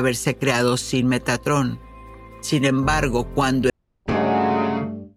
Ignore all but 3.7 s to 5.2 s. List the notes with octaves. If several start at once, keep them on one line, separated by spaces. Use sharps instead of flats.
G2 C#3 F#3 G#3 A3